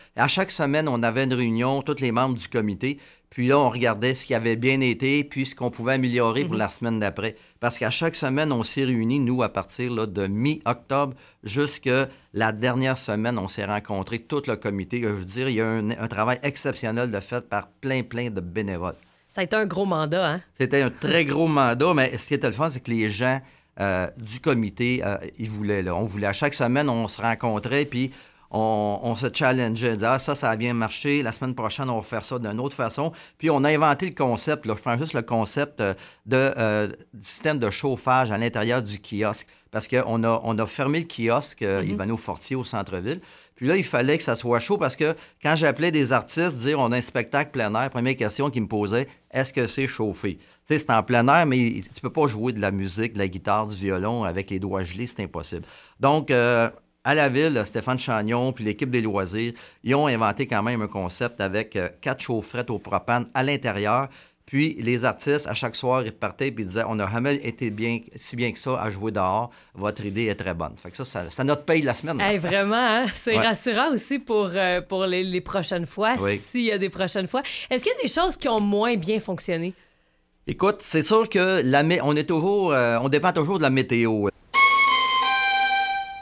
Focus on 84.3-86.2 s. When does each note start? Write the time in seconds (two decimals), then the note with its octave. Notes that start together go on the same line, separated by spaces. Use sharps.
84.54 C#6
84.89 C6
85.24 G5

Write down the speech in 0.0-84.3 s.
À chaque semaine, on avait une réunion, tous les membres du comité. Puis là, on regardait ce qui avait bien été, puis ce qu'on pouvait améliorer pour mhm. la semaine d'après. Parce qu'à chaque semaine, on s'est réunis, nous, à partir là, de mi-octobre jusque la dernière semaine, on s'est rencontrés, tout le comité. Je veux dire, il y a un, travail exceptionnel de fait par plein, plein de bénévoles. Ça a été un gros mandat, hein? C'était un très gros mandat, mais ce qui était le fun, c'est que les gens euh, du comité, euh, ils voulaient, là, on voulait, à chaque semaine, on se rencontrait, puis on, se challengeait, on ah, ça, ça a bien marché, la semaine prochaine, on va faire ça d'une autre façon. Puis on a inventé le concept, là, je prends juste le concept euh, de, euh, du système de chauffage à l'intérieur du kiosque. Parce qu'on a, on a fermé le kiosque euh, mm-hmm. Ivano Fortier au centre-ville. Puis là, il fallait que ça soit chaud parce que quand j'appelais des artistes dire on a un spectacle plein air, première question qu'ils me posaient, est-ce que c'est chauffé? Tu sais, c'est en plein air, mais tu peux pas jouer de la musique, de la guitare, du violon avec les doigts gelés, c'est impossible. Donc, à la ville, Stéphane Chagnon puis l'équipe des loisirs, ils ont inventé quand même un concept avec euh, quatre chaufferettes au propane à l'intérieur. Puis les artistes, à chaque soir, ils partaient et ils disaient On n'a jamais été bien, si bien que ça à jouer dehors. Votre idée est très bonne. Fait que ça, ça, notre paye de la semaine. vraiment, hein? c'est rassurant aussi pour, euh, pour les, prochaines fois, s'il y a des prochaines fois. Est-ce qu'il y a des choses qui ont moins bien fonctionné? Écoute, c'est sûr que la, on est toujours, euh, on dépend toujours de la météo.